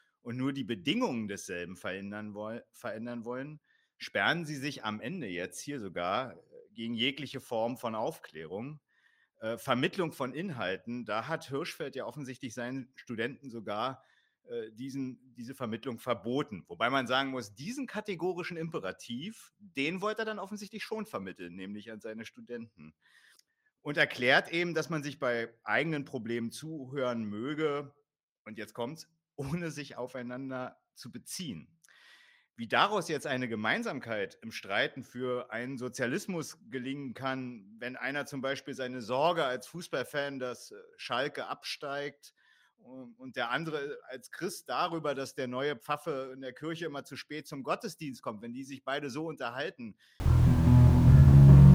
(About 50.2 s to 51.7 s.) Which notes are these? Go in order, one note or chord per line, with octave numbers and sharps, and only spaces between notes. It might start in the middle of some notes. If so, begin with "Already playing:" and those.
E1
E2
B2
E1
C#2
C#3
F#3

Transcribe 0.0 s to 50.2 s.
und nur die Bedingungen desselben verändern, woll verändern wollen, sperren sie sich am Ende jetzt hier sogar äh, gegen jegliche Form von Aufklärung. Äh, Vermittlung von Inhalten, da hat Hirschfeld ja offensichtlich seinen Studenten sogar äh, diesen, diese Vermittlung verboten. Wobei man sagen muss, diesen kategorischen Imperativ, den wollte er dann offensichtlich schon vermitteln, nämlich an seine Studenten. Und erklärt eben, dass man sich bei eigenen Problemen zuhören möge, und jetzt kommt's, ohne sich aufeinander zu beziehen. Wie daraus jetzt eine Gemeinsamkeit im Streiten für einen Sozialismus gelingen kann, wenn einer zum Beispiel seine Sorge als Fußballfan, dass äh, Schalke absteigt, und der andere als Christ darüber, dass der neue Pfaffe in der Kirche immer zu spät zum Gottesdienst kommt, wenn die sich beide so unterhalten,